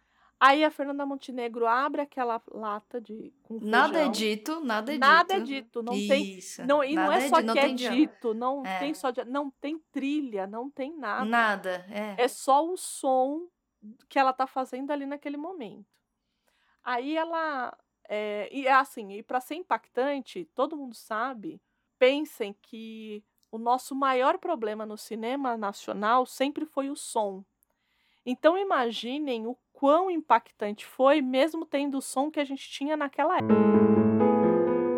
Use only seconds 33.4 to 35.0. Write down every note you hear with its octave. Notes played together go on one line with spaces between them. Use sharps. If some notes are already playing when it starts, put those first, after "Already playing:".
Already playing: A2
G#3 A4
A2
A2
B3 G#4
F3
B3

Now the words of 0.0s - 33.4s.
Aí a Fernanda Montenegro abre aquela lata de com Nada é feijão. dito, nada é Nada é dito. dito, não Isso, tem, não e não nada é é só não que é dito, não É. tem só não tem trilha, não tem nada. Nada, é. É só o som que ela tá fazendo ali naquele momento. Aí ela é, e é assim, e para ser impactante, todo mundo sabe, pensem que o nosso maior problema no cinema nacional sempre foi o som. Então imaginem o quão impactante foi, mesmo tendo o som que a gente tinha naquela